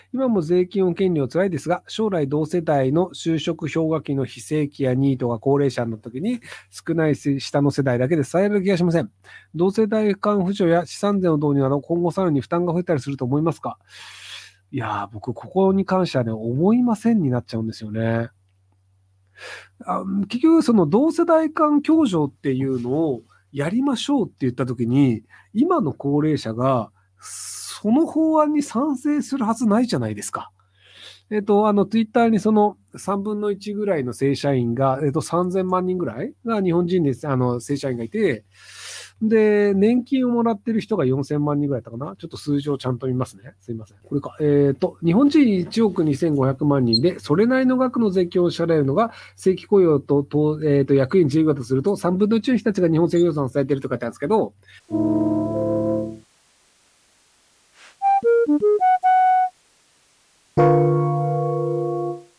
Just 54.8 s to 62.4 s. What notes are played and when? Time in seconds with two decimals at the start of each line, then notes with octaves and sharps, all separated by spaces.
54.92 D2 A2 F3 D#4 E4
55.55 C5
58.02 G5
58.24 A#4
58.48 D4
58.61 G#4
58.80 F#5
59.03 F#5
60.57 D3 F4 A#4 B4 F5 C#6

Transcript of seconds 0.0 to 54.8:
今も税金を権利を辛いですが、将来同世代の就職氷河期の非正規やニートが高齢者になった時に少ない下の世代だけで支える気がしません。同世代間扶助や資産税の導入など今後さらに負担が増えたりすると思いますか？いやー、僕、ここに関してはね、思いませんになっちゃうんですよね。あ結局、その同世代間共助っていうのをやりましょうって言ったときに、今の高齢者が、その法案に賛成するはずないじゃないですか。えっ、と、あの、ツイッターにその3分の1ぐらいの正社員が、えっ、と、3000万人ぐらいが日本人です、あの、正社員がいて、で、年金をもらってる人が4000万人ぐらいだったかなちょっと数字をちゃんと見ますね。すいません。これか。えっ、ー、と、日本人1億2500万人で、それなりの額の税金を支払えるのが、正規雇用と、とえっ、ー、と、役員自由だとすると、3分の1の人たちが日本政府予算を支えていると書いてあるんですけど、